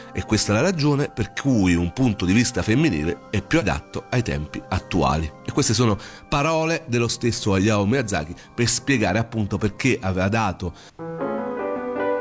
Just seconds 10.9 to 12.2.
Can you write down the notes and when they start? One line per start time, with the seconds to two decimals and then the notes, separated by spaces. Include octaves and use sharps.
10.99 E3
11.18 A3 C#4 F4 G#4
11.38 B3
11.57 D4 G4 B4
11.76 B3
11.96 D4 G4 B4